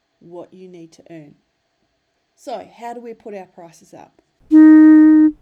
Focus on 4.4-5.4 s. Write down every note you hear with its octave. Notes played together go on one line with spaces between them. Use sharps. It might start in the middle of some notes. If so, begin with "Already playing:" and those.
D#4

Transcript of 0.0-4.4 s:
what you need to earn. So, how do we put our prices up?